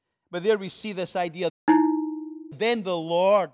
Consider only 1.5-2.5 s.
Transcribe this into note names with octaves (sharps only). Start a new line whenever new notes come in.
D#4 E4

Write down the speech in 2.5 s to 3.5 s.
Then the Lord.